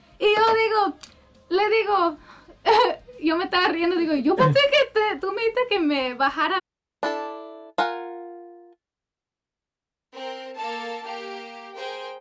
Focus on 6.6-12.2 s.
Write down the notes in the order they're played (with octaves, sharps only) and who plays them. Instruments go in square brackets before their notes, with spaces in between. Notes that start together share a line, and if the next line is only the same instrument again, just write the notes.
[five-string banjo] D4 E4 A4
F4 A#4 F#5 G#5
[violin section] C4 A#4
A#3 A4 A5
A#3 G4
G#4 A#4 C5 G5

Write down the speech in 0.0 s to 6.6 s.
Y yo digo, le digo, yo me estaba riendo, digo, yo pensé que te- tú me dijiste que me bajara